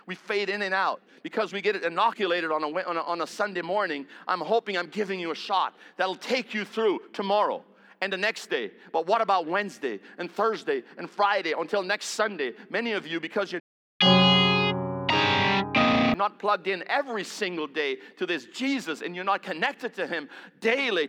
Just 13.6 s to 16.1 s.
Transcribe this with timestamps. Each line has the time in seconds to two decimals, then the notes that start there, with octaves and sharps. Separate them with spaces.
14.02 F#2 C3 F#3 G#4
15.10 G3 D#4 G#4 A#5
15.76 A#3 C4 D#5